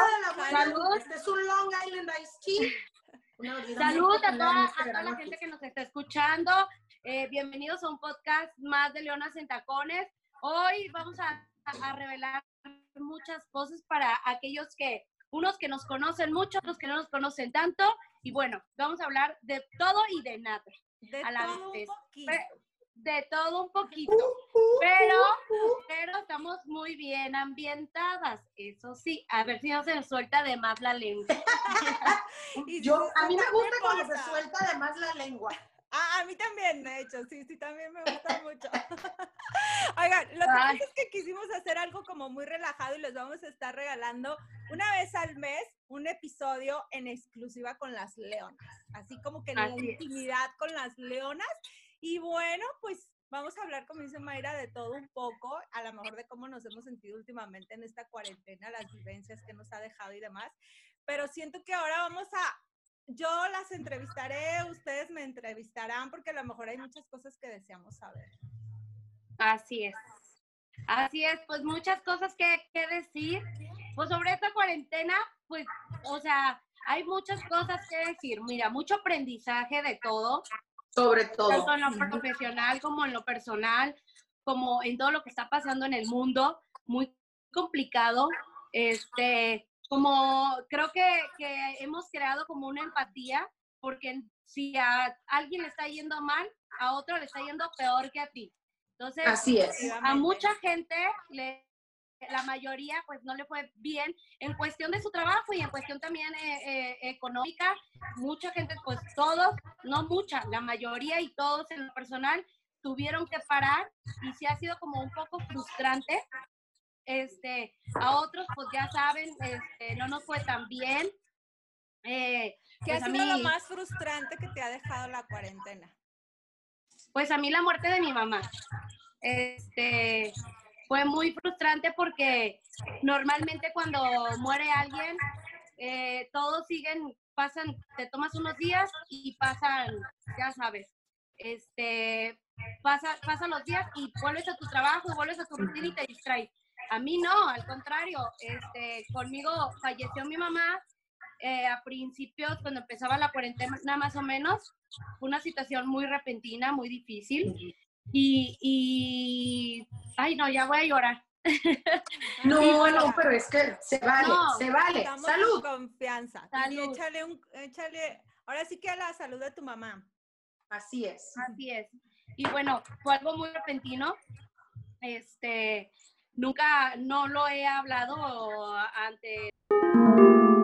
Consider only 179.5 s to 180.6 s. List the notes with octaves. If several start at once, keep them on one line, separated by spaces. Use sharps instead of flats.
G#4
F4
A#3
A3
G4